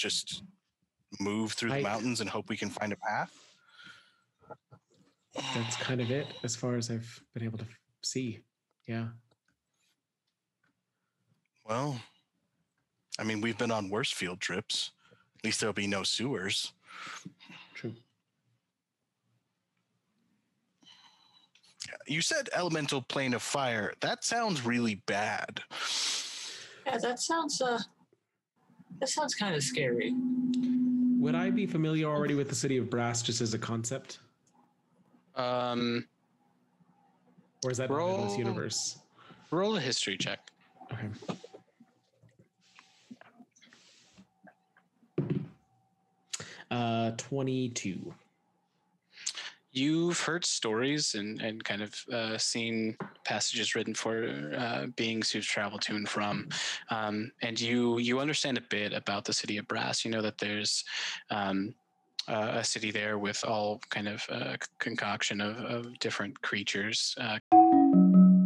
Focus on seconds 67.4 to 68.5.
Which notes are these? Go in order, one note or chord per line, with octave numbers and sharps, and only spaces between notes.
E4 F#5
C#4
F#3
F#3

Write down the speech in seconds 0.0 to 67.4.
Just move through the I- mountains and hope we can find a path? That's kind of it as far as I've been able to see. Yeah. Well, I mean, we've been on worse field trips. At least there'll be no sewers. True. You said elemental plane of fire. That sounds really bad. Yeah, that sounds uh that sounds kind of scary. Would I be familiar already with the city of Brass just as a concept? Um, Or is that not in this universe? roll a history check. Okay. Uh, 22. You've heard stories and, and kind of uh, seen passages written for uh, beings who've traveled to and from, um, and you you understand a bit about the city of Brass. You know that there's um, uh, a city there with all kind of uh, concoction of, of different creatures uh,